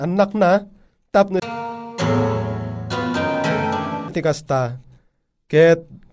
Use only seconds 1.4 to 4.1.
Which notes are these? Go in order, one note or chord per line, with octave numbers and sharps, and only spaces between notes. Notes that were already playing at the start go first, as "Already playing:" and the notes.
A#3
E2 A2 F#3 C#5 C6
B3 F4 F#4
F#2 D#4 G5
E3 A3 A#4 G5
D4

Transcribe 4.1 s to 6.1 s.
ti kasta ket